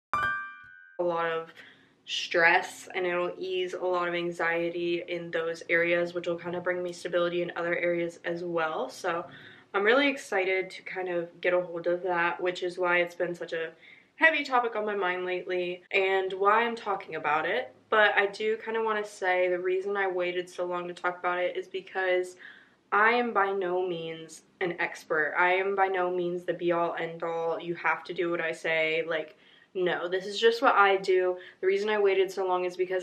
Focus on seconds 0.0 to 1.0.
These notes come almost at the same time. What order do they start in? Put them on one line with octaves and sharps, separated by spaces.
D6 F#6 G6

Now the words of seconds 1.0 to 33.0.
lot of stress and it'll ease a lot of anxiety in those areas, which will kind of bring me stability in other areas as well. So I'm really excited to kind of get a hold of that, which is why it's been such a heavy topic on my mind lately and why I'm talking about it. But I do kind of want to say the reason I waited so long to talk about it is because I am by no means an expert. I am by no means the be all end all. You have to do what I say. Like, no, this is just what I do. The reason I waited so long is because